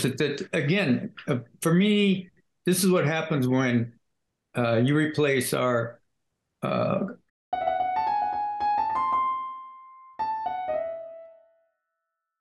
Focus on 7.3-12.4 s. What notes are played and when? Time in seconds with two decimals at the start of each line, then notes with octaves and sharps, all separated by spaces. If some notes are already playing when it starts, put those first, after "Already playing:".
7.53 F#5
7.61 E5
7.67 F#5
7.80 F#5
7.96 A5
8.07 G#5
8.22 F#5
8.33 G#5
8.60 G#5
8.78 A5
8.90 A5
8.95 C6
9.12 C6
10.19 A5
10.46 F#5
10.68 D#5
10.73 E5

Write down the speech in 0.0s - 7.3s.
It, it, again, uh, for me, this is what happens when uh, you replace our uh,